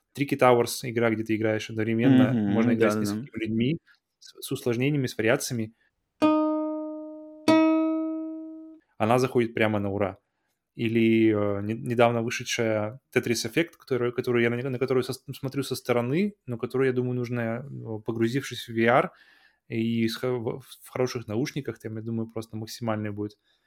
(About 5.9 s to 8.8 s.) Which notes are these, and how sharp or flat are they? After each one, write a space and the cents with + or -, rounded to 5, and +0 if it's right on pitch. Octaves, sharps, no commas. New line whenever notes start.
D#4 -15
D#4 +40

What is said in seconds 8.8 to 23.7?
она заходит прямо на ура. Или э, не, недавно вышедшая Tetris Effect, который, который я на, на которую со, смотрю со стороны, но которую, я думаю, нужно, э, погрузившись в VR и с, в, в хороших наушниках, там, я думаю, просто максимальное будет